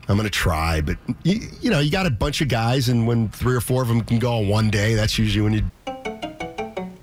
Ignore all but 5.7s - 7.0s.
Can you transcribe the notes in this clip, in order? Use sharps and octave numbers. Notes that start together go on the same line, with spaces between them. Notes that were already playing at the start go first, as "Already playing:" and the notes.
C4
A3 F#5
D#4 F5
E3 F#5
A3 G5
F#3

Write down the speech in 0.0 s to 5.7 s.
I'm going to try, but you, you know, you got a bunch of guys, and when three or four of them can go on one day, that's usually when you